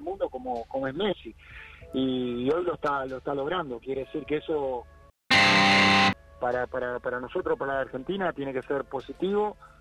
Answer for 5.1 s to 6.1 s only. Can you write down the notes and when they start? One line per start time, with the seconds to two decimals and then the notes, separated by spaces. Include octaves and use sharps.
5.31 G2 C4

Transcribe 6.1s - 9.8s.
para, para, para nosotros para la Argentina tiene que ser positivo